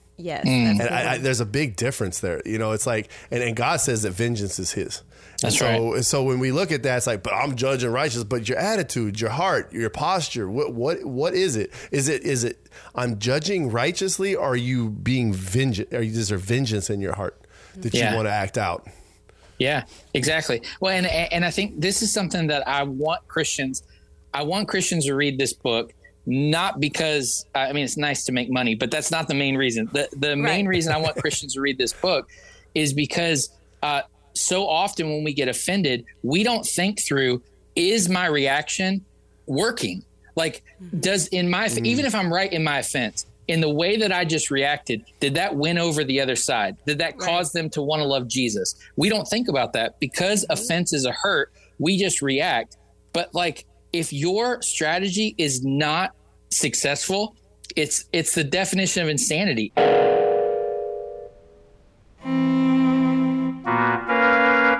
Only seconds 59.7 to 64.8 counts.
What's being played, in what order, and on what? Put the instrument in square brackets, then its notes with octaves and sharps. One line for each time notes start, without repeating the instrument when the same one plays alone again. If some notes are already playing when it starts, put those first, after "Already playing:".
[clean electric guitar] G#4 A#4 B4 D5 F5 F#5
[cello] E3 C4
[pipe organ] A#2 A#3 B3 F#4
A#3 C#4 A#4 B4 F5